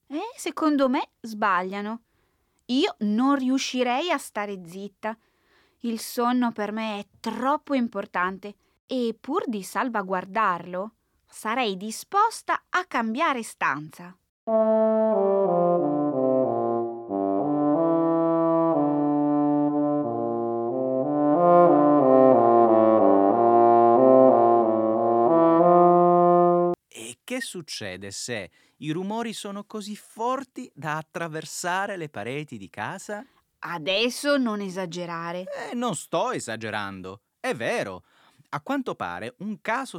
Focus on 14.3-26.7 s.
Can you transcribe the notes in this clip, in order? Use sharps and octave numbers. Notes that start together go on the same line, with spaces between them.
A3
G3
F3
D3
C3
A#2
G2
D3
E3
D3
D3
A#2
C3
D3
F3
D3
C3
A#2
A2
G2
A#2
C3
A#2
A2
A#2
E3
F3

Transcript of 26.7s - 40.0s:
E che succede se i rumori sono così forti da attraversare le pareti di casa? Adesso non esagerare. Eh, non sto esagerando. È vero. A quanto pare un caso